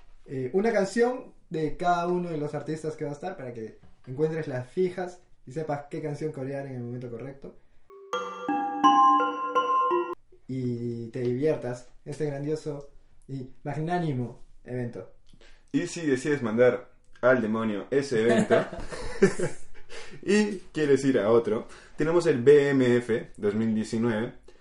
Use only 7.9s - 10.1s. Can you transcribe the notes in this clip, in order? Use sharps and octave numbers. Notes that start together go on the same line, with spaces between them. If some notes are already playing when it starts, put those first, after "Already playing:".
Already playing: G4
B4 D6
D4
D4 C6
B4
B4 C6
F4 B5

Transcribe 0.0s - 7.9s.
eh, una canción de cada uno de los artistas que va a estar para que encuentres las fijas y sepas qué canción corear en el momento correcto